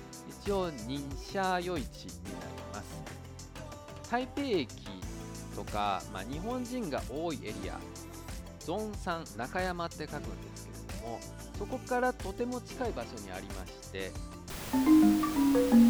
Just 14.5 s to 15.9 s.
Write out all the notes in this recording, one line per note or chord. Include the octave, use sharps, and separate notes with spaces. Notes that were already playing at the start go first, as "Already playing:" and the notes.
C4
D#4
G#3
D6
C#4
B4
A#3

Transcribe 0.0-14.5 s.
一応、認写夜市になります。台北駅とか、まあ、日本人が多いエリア、ゾンさん、中山って書くんですけれども、そこからとても近い場所にありまして、